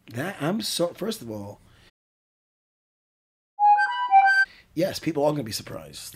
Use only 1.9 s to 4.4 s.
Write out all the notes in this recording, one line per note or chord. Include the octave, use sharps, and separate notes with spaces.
G#5
G6
B5
G5
G6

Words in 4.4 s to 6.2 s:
yes, people are going to be surprised.